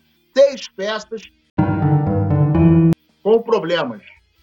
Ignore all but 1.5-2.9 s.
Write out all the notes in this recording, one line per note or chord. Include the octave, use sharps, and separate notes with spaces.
G2 D#3
D3
G2
D3
F2 E3